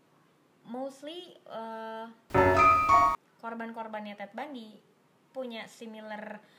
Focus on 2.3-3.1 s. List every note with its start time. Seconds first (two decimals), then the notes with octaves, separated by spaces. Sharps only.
2.35 F#2 A5
2.55 E5 D#6 D7
2.89 F5 A#5 C#6